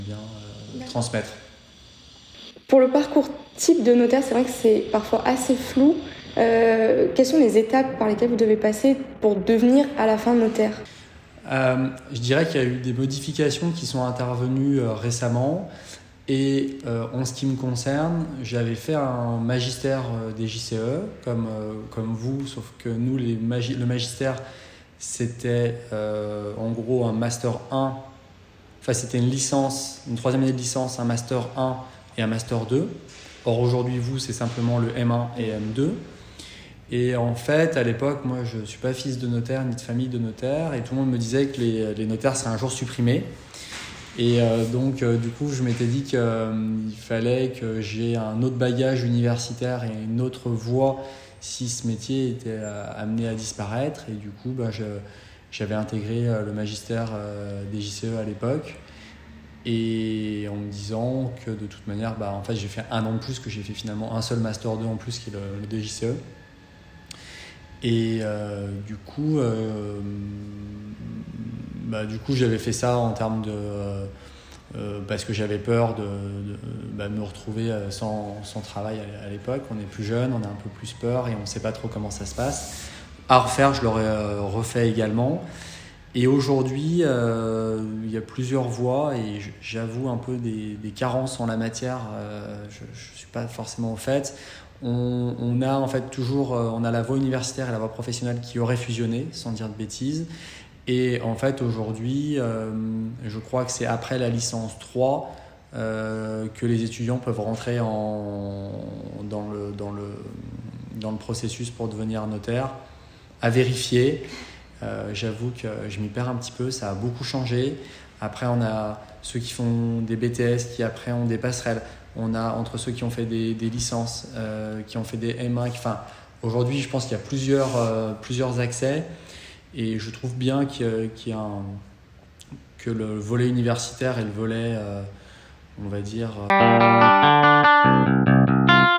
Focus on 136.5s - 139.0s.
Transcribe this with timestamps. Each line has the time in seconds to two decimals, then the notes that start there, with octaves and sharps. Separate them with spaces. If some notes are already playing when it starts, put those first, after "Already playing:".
Already playing: G3
136.60 A#2
136.81 G3
137.01 D4
137.23 D3
137.43 D4
137.64 D4
137.85 C2
138.06 C2
138.27 C2
138.48 C2
138.69 F4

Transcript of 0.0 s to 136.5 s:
bien euh, transmettre. Pour le parcours type de notaire, c'est vrai que c'est parfois assez flou. quelles sont les étapes par lesquelles vous devez passer pour devenir à la fin notaire? Je dirais qu'il y a eu des modifications qui sont intervenues récemment. Et en ce qui me concerne, j'avais fait un magistère des JCE, comme, comme vous, sauf que nous, les le magistère, c'était euh, en gros un Master 1. Enfin, c'était une licence, une troisième année de licence, un Master 1 et un Master 2. Or, aujourd'hui, vous, c'est simplement le M1 et M2. Et en fait, à l'époque, moi, je ne suis pas fils de notaire ni de famille de notaire. Et tout le monde me disait que les, les notaires seraient un jour supprimés. Et euh, donc, euh, du coup, je m'étais dit qu'il fallait que j'ai un autre bagage universitaire et une autre voie si ce métier était euh, amené à disparaître. Et du coup, bah, j'avais intégré euh, le magistère euh, des JCE à l'époque. Et en me disant que de toute manière, bah, en fait, j'ai fait un an de plus, que j'ai fait finalement un seul Master 2 en plus, qui est le, DJCE. Et du coup, bah, du coup, j'avais fait ça en termes de euh, parce que j'avais peur de, bah, me retrouver euh, sans, travail à, l'époque. On est plus jeune, on a un peu plus peur et on ne sait pas trop comment ça se passe. À refaire, je l'aurais euh, refait également. Et aujourd'hui, il y a plusieurs voies et j'avoue un peu des, carences en la matière. Je ne suis pas forcément au fait. On, a en fait toujours on a la voie universitaire et la voie professionnelle qui auraient fusionné, sans dire de bêtises. Et en fait, aujourd'hui, je crois que c'est après la licence 3 que les étudiants peuvent rentrer en, dans, le, processus pour devenir notaire, à vérifier. Euh, j'avoue que je m'y perds un petit peu, ça a beaucoup changé. Après, on a ceux qui font des BTS qui après ont des passerelles. On a entre ceux qui ont fait des, licences, euh, qui ont fait des M1. Enfin, aujourd'hui, je pense qu'il y a euh, plusieurs accès. Et je trouve bien que le volet universitaire et le volet, on va dire,